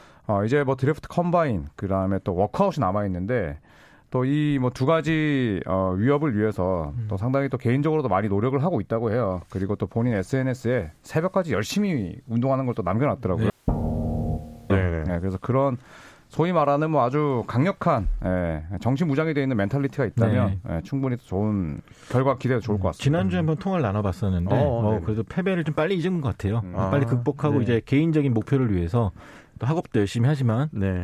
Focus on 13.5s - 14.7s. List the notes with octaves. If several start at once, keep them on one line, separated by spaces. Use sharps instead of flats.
D1 G1 D#2 A#3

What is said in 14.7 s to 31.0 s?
네. 예, 그래서 그런 소위 말하는 뭐 아주 강력한 예, 정신 무장이 되어 있는 mentality가 있다면 네. 예, 충분히 좋은 결과 기대해도 좋을 것 같습니다. 지난주에 한번 통화를 나눠봤었는데 어, 어, 그래도 패배를 좀 빨리 잊은 것 같아요. 음. 빨리 극복하고 네. 이제 개인적인 목표를 위해서 또 학업도 열심히 하지만 네.